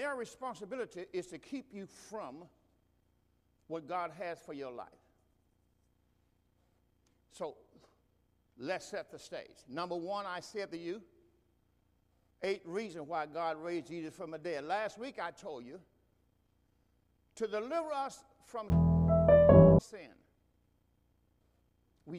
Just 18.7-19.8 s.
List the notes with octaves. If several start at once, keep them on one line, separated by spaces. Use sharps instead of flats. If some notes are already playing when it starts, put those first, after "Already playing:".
Already playing: E1 E2
E5
D5
G1 F#2 E3 G3 C#5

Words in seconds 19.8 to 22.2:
sin. We